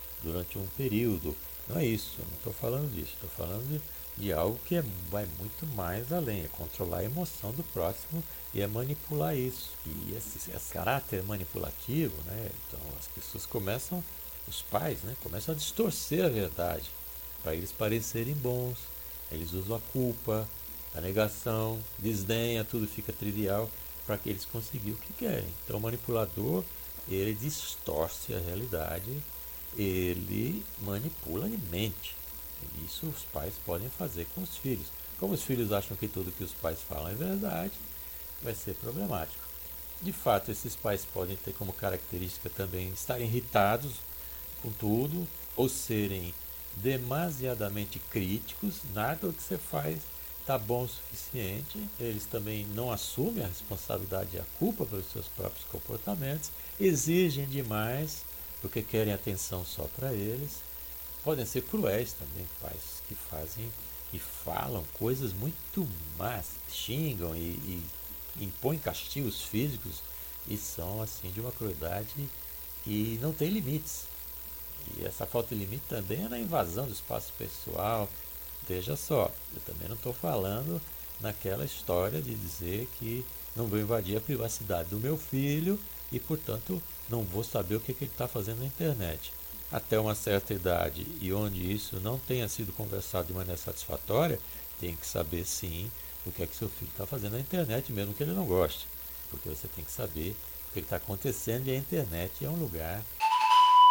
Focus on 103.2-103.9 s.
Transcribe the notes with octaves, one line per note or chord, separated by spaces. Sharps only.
A5
B5
A5
B5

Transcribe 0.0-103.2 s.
durante um período. Não é isso, não estou falando disso, estou falando de, de, algo que é, vai muito mais além, é controlar a emoção do próximo e é manipular isso. E esse, esse caráter manipulativo, né, então as pessoas começam, os pais, né, começam a distorcer a verdade para eles parecerem bons. Eles usam a culpa, a negação, desdenha, tudo fica trivial para que eles consigam o que querem. Então o manipulador, ele distorce a realidade, ele manipula e mente. Isso os pais podem fazer com os filhos. Como os filhos acham que tudo que os pais falam é verdade, vai ser problemático. De fato, esses pais podem ter como característica também estar irritados com tudo ou serem demasiadamente críticos, nada do que você faz está bom o suficiente, eles também não assumem a responsabilidade e a culpa pelos seus próprios comportamentos, exigem demais porque querem atenção só para eles. Podem ser cruéis também, pais que fazem e falam coisas muito más, xingam e, e impõem castigos físicos e são assim de uma crueldade e não tem limites. E essa falta de limite também é na invasão do espaço pessoal, Veja só, eu também não estou falando naquela história de dizer que não vou invadir a privacidade do meu filho e, portanto, não vou saber o que, que ele está fazendo na internet. Até uma certa idade e onde isso não tenha sido conversado de maneira satisfatória, tem que saber sim o que é que seu filho está fazendo na internet, mesmo que ele não goste. Porque você tem que saber o que está acontecendo e a internet é um lugar